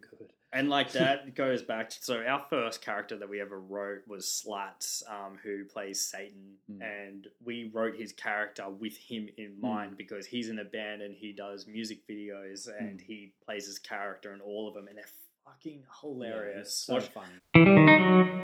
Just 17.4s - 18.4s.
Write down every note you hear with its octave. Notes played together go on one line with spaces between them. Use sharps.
E3
G3
D#3
D#4
F#3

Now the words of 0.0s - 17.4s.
good. And like that goes back to so our first character that we ever wrote was Slats, um, who plays Satan, Mm. and we wrote his character with him in mind because he's in a band and he does music videos and Mm. he plays his character in all of them, and they're fucking hilarious. Yeah, so watch funny.